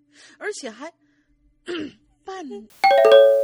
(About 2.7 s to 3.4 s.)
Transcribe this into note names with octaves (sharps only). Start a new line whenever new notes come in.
G5
C#5
E5
A4
C#5